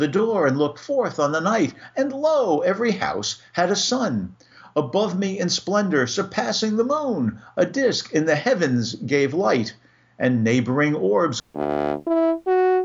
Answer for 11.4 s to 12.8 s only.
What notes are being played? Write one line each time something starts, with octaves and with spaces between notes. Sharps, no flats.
D2
E4
F#4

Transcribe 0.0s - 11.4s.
the door and looked forth on the night, and lo, every house had a sun. Above me in splendor, surpassing the moon, a disk in the heavens gave light, and neighboring orbs